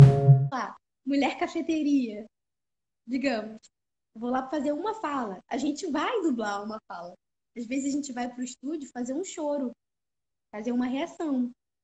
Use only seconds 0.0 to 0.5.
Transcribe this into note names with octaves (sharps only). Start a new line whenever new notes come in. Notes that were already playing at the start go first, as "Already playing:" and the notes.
Already playing: C#3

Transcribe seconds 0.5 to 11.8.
a mulher cafeteria, digamos. Vou lá fazer uma fala. A gente vai dublar uma fala. Às vezes a gente vai para o estúdio fazer um choro, fazer uma reação.